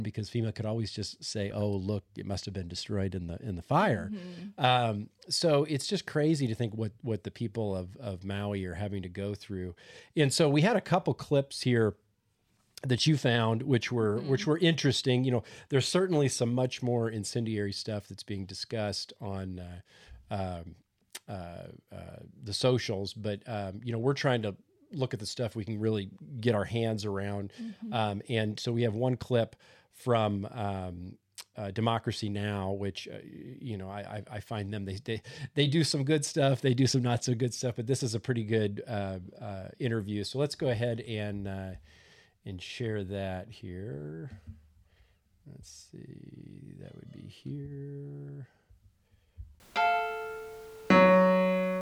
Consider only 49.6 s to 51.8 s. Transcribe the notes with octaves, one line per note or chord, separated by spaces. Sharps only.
A4 F5
F#3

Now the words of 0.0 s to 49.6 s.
Because FEMA could always just say, "Oh, look, it must have been destroyed in the in the fire." Mm-hmm. Um, so it's just crazy to think what what the people of of Maui are having to go through. And so we had a couple clips here that you found which were mm-hmm. which were interesting you know there's certainly some much more incendiary stuff that's being discussed on uh, um, uh, uh, the socials, but um, you know we're trying to look at the stuff we can really get our hands around. Mm-hmm. Um, and so we have one clip from um, uh, Democracy Now, which uh, you know I, I, find them they, they they do some good stuff, they do some not so good stuff, but this is a pretty good uh, uh, interview. So let's go ahead and and share that here. Let's see, that would be here.